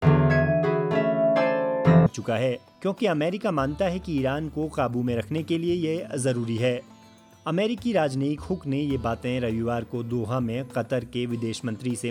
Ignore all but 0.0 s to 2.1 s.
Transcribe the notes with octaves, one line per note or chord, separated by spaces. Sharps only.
E2 D3 F#3
E5 G#6 C#7 D#7
E4 F#4 G#4
A3 C#4 E5
C5 D5 G#5 A5 C6 E6
F1 E3 C4 E6 A#6